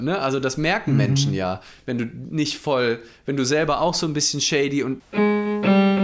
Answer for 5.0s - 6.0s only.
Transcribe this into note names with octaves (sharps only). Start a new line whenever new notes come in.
G#3
G3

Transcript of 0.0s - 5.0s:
Ne? Also das merken mhm. Menschen ja, wenn du nicht voll, wenn du selber auch so ein bisschen shady und